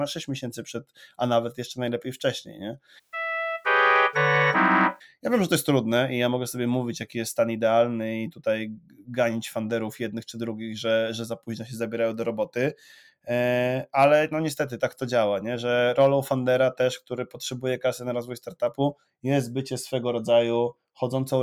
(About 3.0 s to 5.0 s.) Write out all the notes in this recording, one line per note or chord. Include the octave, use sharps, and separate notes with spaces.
E5
G4 G#4 B4 C#5 D#5 G5
D3 A4 B4 C#5 F#5 A#6
F#3 G3 C4 D#4 E4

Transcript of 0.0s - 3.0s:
na sześć miesięcy przed, a nawet jeszcze najlepiej wcześniej, nie?